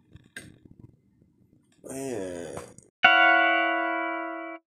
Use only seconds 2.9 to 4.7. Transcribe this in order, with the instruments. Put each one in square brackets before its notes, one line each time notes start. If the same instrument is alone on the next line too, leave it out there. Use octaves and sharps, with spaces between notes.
[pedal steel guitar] E4 C#5 F5 F#5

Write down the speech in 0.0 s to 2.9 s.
Man,